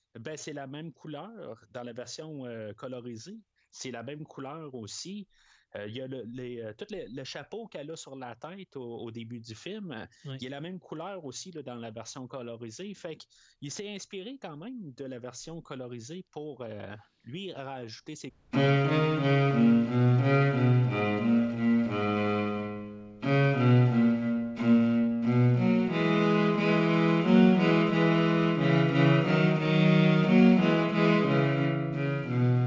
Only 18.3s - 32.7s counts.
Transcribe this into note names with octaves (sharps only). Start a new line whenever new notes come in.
C#3
D#3
C#3
A#2
B2
C#3
B2
G#2
A#2
A#2
G#2
C#3
B2
A#2
A#2
B2
F#3 A#3
E3 G#3
E3 G#3
F#3 A#3
E3 G#3
E3 G#3
C#3 E3
C#3 E3
D#3 F#3
D#3 F#3
F#3 A#3
E3 G#3
E3 G#3
C#3 E3
C#3
B2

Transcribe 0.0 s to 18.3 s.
Ben, c'est la même couleur dans la version colorisée. C'est la même couleur aussi. Euh, il y a le, les, euh, tout le, le chapeau qu'elle a sur la tête au, au début du film. Oui. Il y a la même couleur aussi là, dans la version colorisée. Fait qu'il s'est inspiré quand même de la version colorisée pour euh, lui rajouter ses